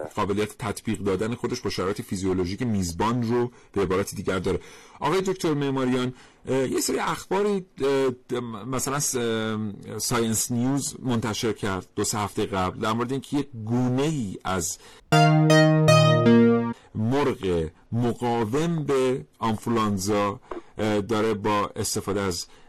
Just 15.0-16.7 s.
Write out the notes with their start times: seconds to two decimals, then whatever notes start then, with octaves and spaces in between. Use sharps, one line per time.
15.12 D#3 F5
15.50 D#3 D#5
15.88 A#2 D#5
16.26 A#3